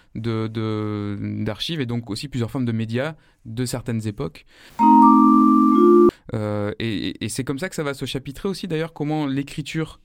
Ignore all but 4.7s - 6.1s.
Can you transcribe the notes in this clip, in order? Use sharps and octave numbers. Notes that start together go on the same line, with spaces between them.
A3 C4 D#4 A#5
D6
A3 D4 F4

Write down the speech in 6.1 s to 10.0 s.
Euh, et, et c'est comme ça que ça va se chapitrer aussi, d'ailleurs, comment l'écriture